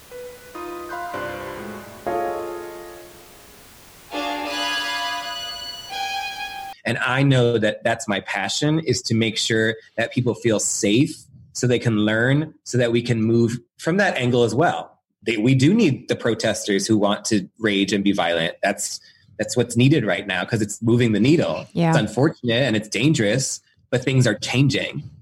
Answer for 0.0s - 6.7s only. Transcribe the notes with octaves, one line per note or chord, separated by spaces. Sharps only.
B4
D#4 F4 B5 D#6
F5 B5 C6 F#6 G6
C2 G2 F4 C5 D5 F#6
A2 G#3 F#4
F4 G#4 A4 C#5 D#5 F5
D4 F#4 G#4 F5
D5 F5 B5 D#6 F#6 G#6
F#6
G5 G#5